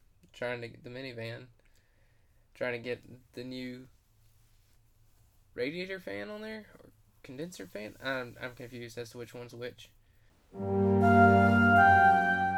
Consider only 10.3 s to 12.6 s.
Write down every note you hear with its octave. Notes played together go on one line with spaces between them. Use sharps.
G2 G3 A#3
F5
F#2 G5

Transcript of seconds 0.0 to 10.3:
trying to get the minivan, trying to get the new radiator fan on there or condenser fan. I'm I'm confused as to which one's which.